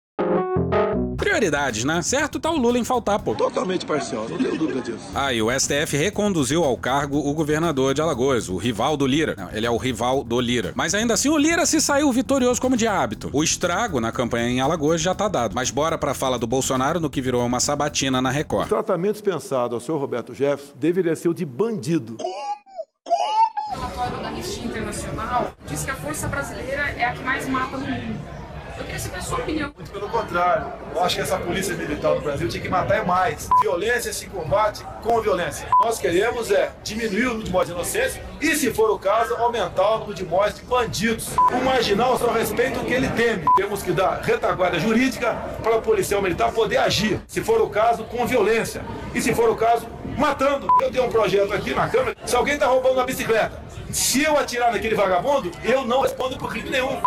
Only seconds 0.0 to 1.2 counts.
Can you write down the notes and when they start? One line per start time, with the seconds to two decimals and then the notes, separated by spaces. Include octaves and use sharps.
0.19 F3 G3 D#4 F#4 G#4
0.37 F#4
0.56 F2 C3
0.72 G3 F#4 G#4 A4 D#5 E5
0.92 B1 B2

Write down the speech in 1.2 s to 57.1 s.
Prioridades, né? Certo tá o Lula em faltar, pô. Totalmente parcial, não tenho dúvida disso. Ah, e o STF reconduziu ao cargo o governador de Alagoas, o rival do Lira. Não, ele é o rival do Lira. Mas ainda assim, o Lira se saiu vitorioso como de hábito. O estrago na campanha em Alagoas já tá dado. Mas bora pra fala do Bolsonaro no que virou uma sabatina na O Record. tratamento dispensado ao senhor Roberto Jefferson deveria ser o de bandido. O relatório da Anistia Internacional diz que a força brasileira é a que mais mata no mundo. Eu queria saber a sua opinião. Muito pelo contrário. Eu acho que essa polícia militar do Brasil tinha que matar é mais. Violência se combate com violência. Nós queremos é diminuir o número de mortes inocentes e, se for o caso, aumentar o número de mortes de bandidos. O marginal só respeita o que ele teme. Temos que dar retaguarda jurídica para o policial militar poder agir, se for o caso, com violência. E, se for o caso, matando. Eu tenho um projeto aqui na Câmara. Se alguém está roubando uma bicicleta, se eu atirar naquele vagabundo, eu não respondo por crime nenhum.